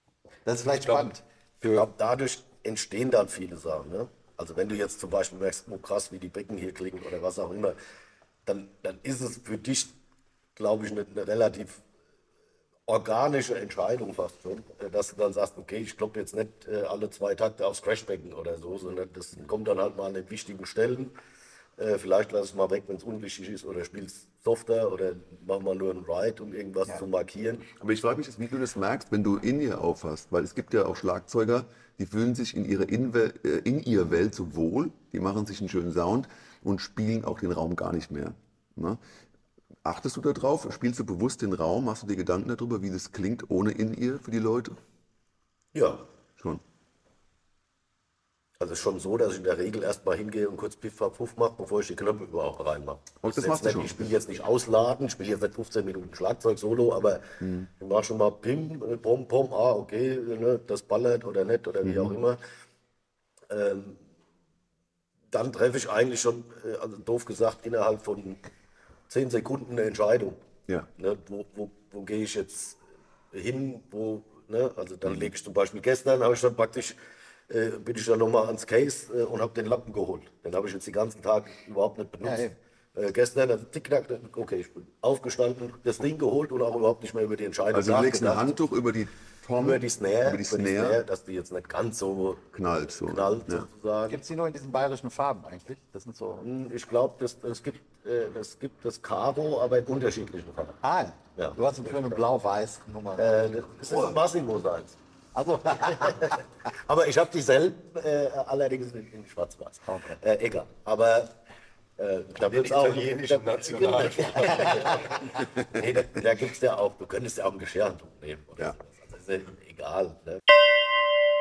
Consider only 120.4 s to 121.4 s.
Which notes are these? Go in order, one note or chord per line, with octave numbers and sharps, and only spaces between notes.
D5 C6 B6 C7 F7 G7